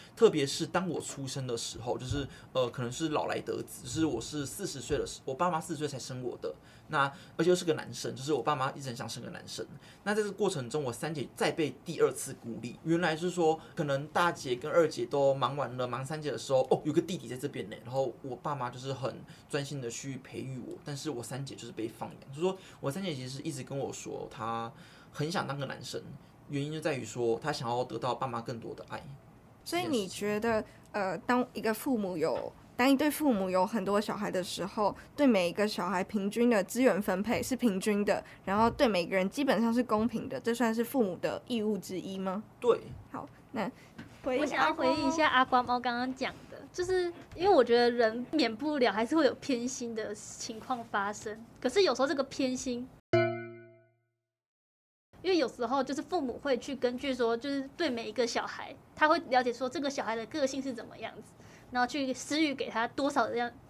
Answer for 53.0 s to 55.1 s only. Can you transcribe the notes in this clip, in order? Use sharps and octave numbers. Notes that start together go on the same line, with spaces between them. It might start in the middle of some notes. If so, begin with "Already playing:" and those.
A#2 F4 E5 F#6 C7 D7